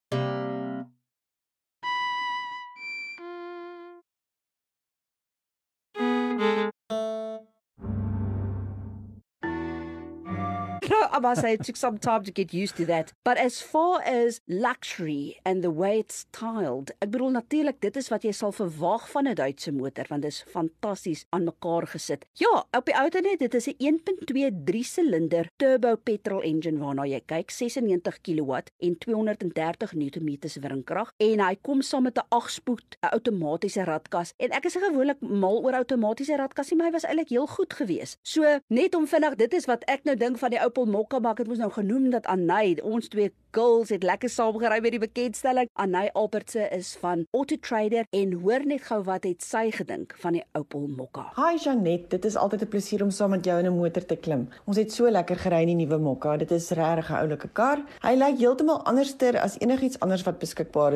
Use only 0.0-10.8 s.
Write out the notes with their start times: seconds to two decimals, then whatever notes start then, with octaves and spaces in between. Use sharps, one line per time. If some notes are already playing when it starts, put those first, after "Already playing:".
0.12 C3 G3 A#3
1.84 B5
2.79 D7
3.21 F4
5.96 B3 G#4
6.38 G#3 A4
6.90 A3
7.78 G1 C#2 G2 C3 A3 A#3
9.43 E2 D4 E4 F#4
10.26 G2 E3 F#3 F5 D6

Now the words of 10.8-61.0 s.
no, I must say it took some time to get used to that. But as far as luxury and the way it's styled, ek bedoel natuurlik dit is wat jy sal verwag van 'n Duitse motor want dit is fantasties aan mekaar gesit. Ja, op die outer net, dit is 'n 1.2 3-silinder turbo petrol engine waarna jy kyk, 96 kW en 230 Nm wringkrag en hy kom saam met 'n 8-spoed outomatiese radkas en ek is gewoonlik mal oor outomatiese radkasse, maar hy was eintlik heel goed geweest. So net om vinnig, dit is wat ek nou dink van die Opel Mokka, maar ek het mos nou genoem dat Anay, ons twee girls het lekker saamgery met die bekendstelling. Anay Albertse is van Auto Trader en hoor net gou wat het sy gedink van die Opel Mokka. Hi Janet, dit is altyd 'n plesier om saam met jou in 'n motor te klim. Ons het so lekker gery in die nuwe Mokka. Dit is regtig 'n oulike kar. Hy lyk heeltemal anderster as enigiets anders wat beskikbaar